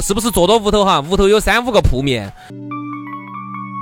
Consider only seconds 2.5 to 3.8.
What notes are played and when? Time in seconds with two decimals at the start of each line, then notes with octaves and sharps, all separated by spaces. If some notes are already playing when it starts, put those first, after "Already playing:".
Already playing: B2 G3 D4
2.71 D6
2.93 C#6
3.07 B5
3.13 C#6
3.27 C#6
3.34 D6
3.54 C#6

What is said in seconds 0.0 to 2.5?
是不是坐到屋头哈，屋头有三五个铺面，